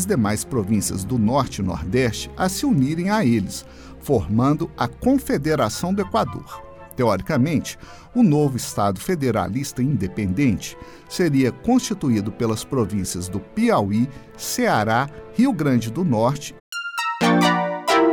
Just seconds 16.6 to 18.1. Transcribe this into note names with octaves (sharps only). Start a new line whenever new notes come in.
F6
A#5 E6
F3 A#3 D4 G5 C#6 A6
D5 F#5 A#5 B5 D6
E4 F4 G4 A#4 E5 B5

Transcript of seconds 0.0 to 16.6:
demais províncias do Norte e Nordeste a se unirem a eles, formando a Confederação do Equador. Teoricamente, o novo Estado federalista independente seria constituído pelas províncias do Piauí, Ceará, Rio Grande do Norte,